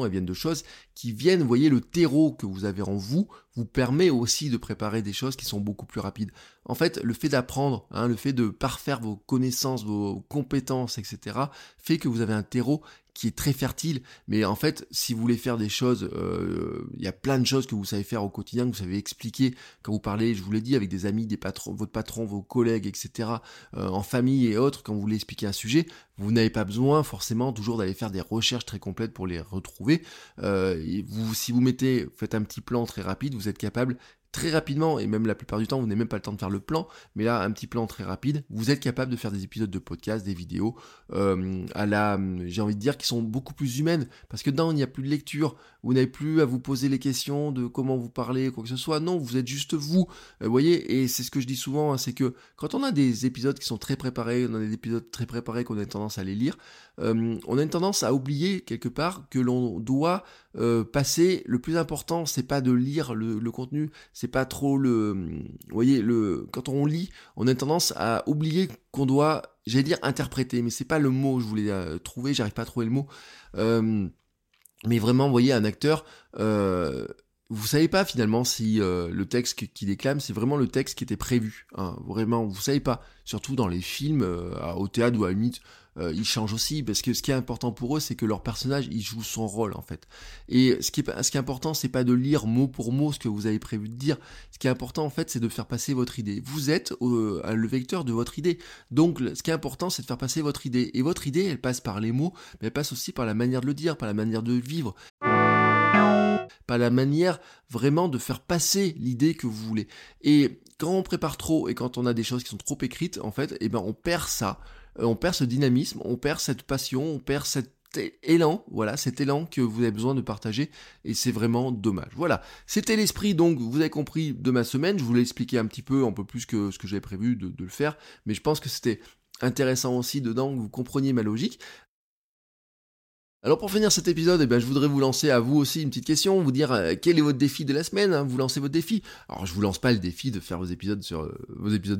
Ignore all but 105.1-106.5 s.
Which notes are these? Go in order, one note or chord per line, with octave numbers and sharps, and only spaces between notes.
A2 E3 D4 F#4
G#3 F#4 E5 F5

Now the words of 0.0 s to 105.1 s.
elles viennent de choses qui viennent, vous voyez, le terreau que vous avez en vous vous permet aussi de préparer des choses qui sont beaucoup plus rapides. En fait, le fait d'apprendre, hein, le fait de parfaire vos connaissances, vos compétences, etc., fait que vous avez un terreau qui est très fertile. Mais en fait, si vous voulez faire des choses, euh, il y a plein de choses que vous savez faire au quotidien, que vous savez expliquer quand vous parlez, je vous l'ai dit, avec des amis, des patrons, votre patron, vos collègues, etc., euh, en famille et autres, quand vous voulez expliquer un sujet, vous n'avez pas besoin forcément toujours d'aller faire des recherches très complètes pour les retrouver. Euh, vous, si vous mettez, faites un petit plan très rapide, vous êtes capable très rapidement, et même la plupart du temps, vous n'avez même pas le temps de faire le plan, mais là, un petit plan très rapide, vous êtes capable de faire des épisodes de podcast, des vidéos, euh, à la, j'ai envie de dire, qui sont beaucoup plus humaines, parce que dedans, il n'y a plus de lecture, vous n'avez plus à vous poser les questions de comment vous parlez, quoi que ce soit, non, vous êtes juste vous, euh, vous voyez, et c'est ce que je dis souvent, hein, c'est que quand on a des épisodes qui sont très préparés, on a des épisodes très préparés qu'on a tendance à les lire, euh, on a une tendance à oublier quelque part que l'on doit euh, passer, le plus important, c'est pas de lire le contenu, c'est pas trop le, vous voyez, le, quand on lit, on a tendance à oublier qu'on doit, j'allais dire interpréter, mais c'est pas le mot je voulais euh, trouver, j'arrive pas à trouver le mot. Euh, mais vraiment, vous voyez, un acteur, euh, vous savez pas finalement si euh, le texte qu'il déclame, c'est vraiment le texte qui était prévu. Hein, vraiment, vous savez pas. Surtout dans les films, au théâtre ou à la limite, euh, ils changent aussi parce que ce qui est important pour eux c'est que leur personnage il joue son rôle en fait et ce qui est ce qui est important c'est pas de lire mot pour mot ce que vous avez prévu de dire ce qui est important en fait c'est de faire passer votre idée vous êtes euh, le vecteur de votre idée donc ce qui est important c'est de faire passer votre idée et votre idée elle passe par les mots mais elle passe aussi par la manière de le dire par la manière de vivre